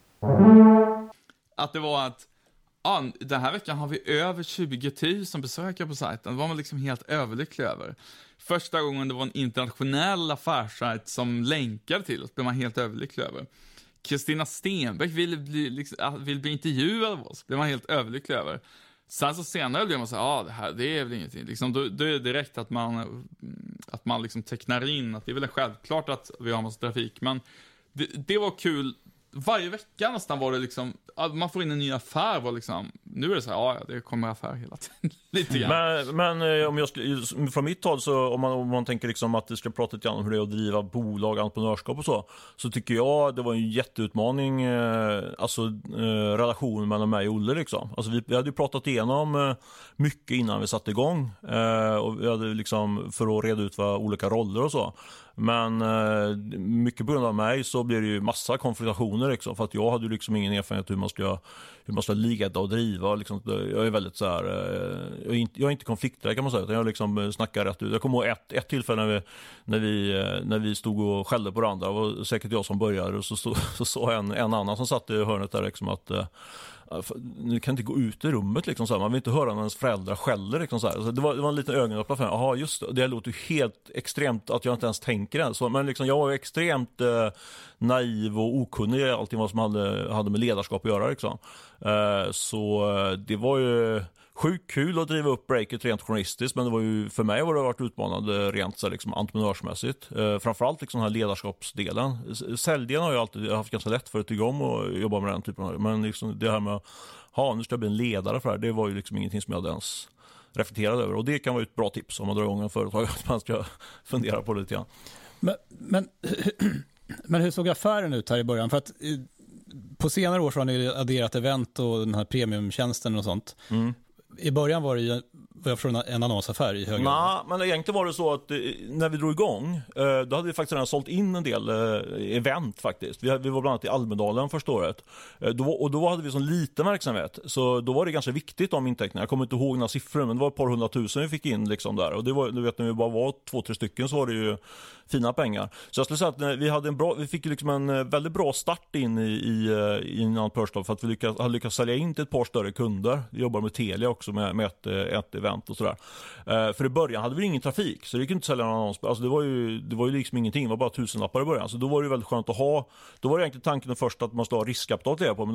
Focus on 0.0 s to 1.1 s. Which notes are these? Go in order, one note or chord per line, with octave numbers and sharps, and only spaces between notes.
G#2
C#3
G#2
G3
A3